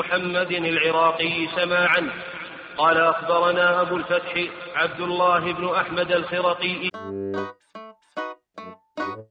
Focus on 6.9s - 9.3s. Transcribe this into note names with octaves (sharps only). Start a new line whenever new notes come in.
G2 A3
D#4 F#4 B4 D#5
A3
D#4 F#4 B4 D#5
F#2 A3
G2 D#4 F#4 B4 D#5
A2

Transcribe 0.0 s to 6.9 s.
محمد العراقي سماعا. قال أخبرنا أبو الفتح عبد الله بن أحمد الخرقي